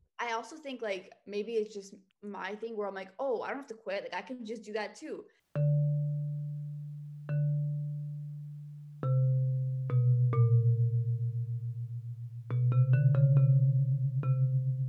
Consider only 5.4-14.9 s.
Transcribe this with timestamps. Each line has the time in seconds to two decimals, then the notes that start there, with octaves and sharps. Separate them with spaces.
5.56 D3
7.29 D3
9.03 C3
9.90 B2
10.33 A#2
12.51 B2
12.72 C3
12.93 D3
13.15 C#3
13.37 C3
14.23 C3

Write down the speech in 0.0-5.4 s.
I also think like maybe it's just my thing where I'm like, oh, I don't have to quit. Like I can just do that too.